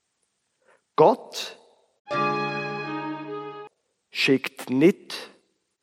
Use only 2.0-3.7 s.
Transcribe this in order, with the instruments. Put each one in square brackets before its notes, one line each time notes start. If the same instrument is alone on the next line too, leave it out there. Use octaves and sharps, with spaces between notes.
[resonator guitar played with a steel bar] D3 F4 D5 [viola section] G#3 G#5
[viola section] D#4
G#4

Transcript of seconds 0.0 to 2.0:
Gott